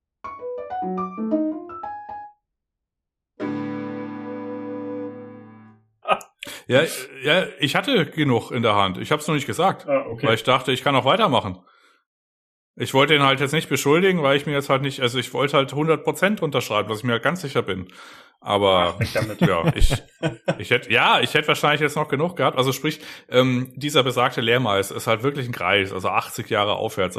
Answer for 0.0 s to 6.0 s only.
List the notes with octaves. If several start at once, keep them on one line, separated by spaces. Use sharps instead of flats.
C#6
B4
D5
F#5
F#3
D6
A3
D#4
F4
E6
G#5
G#5
A2 D3 G3 B3 D4 B4